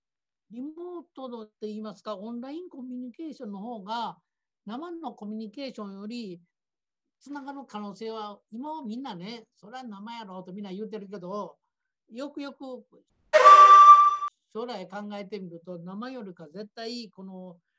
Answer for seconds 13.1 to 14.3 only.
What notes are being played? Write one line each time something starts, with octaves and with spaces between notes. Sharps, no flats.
D#5
C5
D6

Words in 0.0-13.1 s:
リモートのって言いますかオンラインコミュニケーションの方が生のコミュニケーションよりつながる可能性は今はみんなねそれは生やろうとみんな言うてるけどよくよく